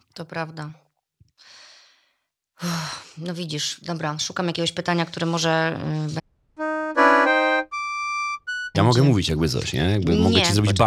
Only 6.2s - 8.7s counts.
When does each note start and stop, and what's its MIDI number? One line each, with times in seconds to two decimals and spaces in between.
6.59 6.91 63
6.97 7.24 61
6.97 7.24 62
6.97 7.24 64
6.97 7.24 71
6.97 7.24 73
6.97 7.24 74
7.25 7.59 63
7.25 7.59 72
7.25 7.59 79
7.72 8.34 86
8.48 8.67 90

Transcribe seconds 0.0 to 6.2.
To prawda. No widzisz, dobra, szukam jakiegoś pytania, które może y, będzie...